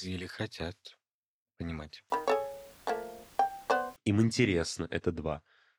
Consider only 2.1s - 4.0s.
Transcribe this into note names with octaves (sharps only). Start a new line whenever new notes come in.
D#3 B5
G#4 A4 C#5
F3 A3 A#3
G5
B3 C5 D5